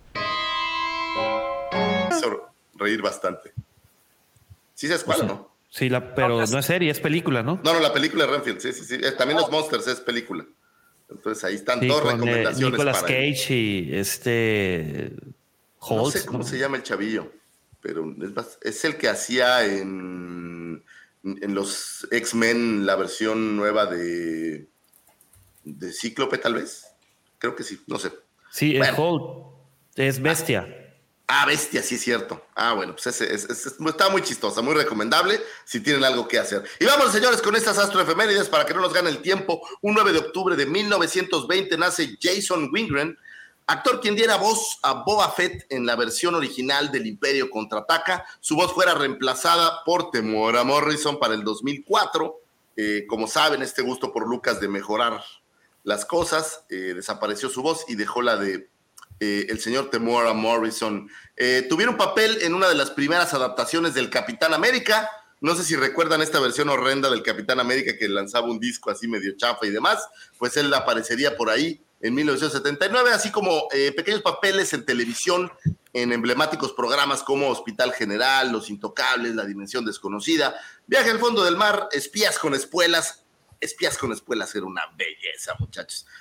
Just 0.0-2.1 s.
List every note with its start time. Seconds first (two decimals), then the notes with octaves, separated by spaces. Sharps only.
0.16 E4 D#5 C6
1.15 C#5 F5 G5
1.72 G2 F#3 G#3 F#4 C#5 A5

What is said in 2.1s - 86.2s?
Me hizo reír bastante. ¿Sí sabes cuál o no? Sí, la, pero no es serie, es película, ¿no? No, no, la película de Renfield, sí, sí, sí. También los Monsters es película. Entonces ahí están Sí, todas con eh, recomendaciones Nicolas para. Cage y este No Holt. sé cómo ¿no? se llama el chavillo, pero es, el que hacía en, en los X-Men la versión nueva de, de Cíclope, tal vez. Creo que sí, no sé. Sí, Bueno. Holt. Es bestia. Ah, bestia, sí es cierto. Ah, bueno, pues está muy chistosa, muy recomendable si tienen algo que hacer. Y vamos, señores, con estas astroefemérides para que no nos gane el tiempo. Un 9 de octubre de 1920 nace Jason Wingren, actor quien diera voz a Boba Fett en la versión original del Imperio Contraataca. Su voz fuera reemplazada por Temora Morrison para el 2004. Eh, como saben, este gusto por Lucas de mejorar las cosas, eh, desapareció su voz y dejó la de eh, el señor Temora Morrison. Eh, tuvieron papel en una de las primeras adaptaciones del Capitán América. No sé si recuerdan esta versión horrenda del Capitán América que lanzaba un disco así medio chafa y demás. Pues él aparecería por ahí en 1979, así como eh, pequeños papeles en televisión en emblemáticos programas como Hospital General, Los Intocables, La Dimensión Desconocida, Viaje al Fondo del Mar, Espías con Espuelas. Espías con Espuelas era una belleza, muchachos.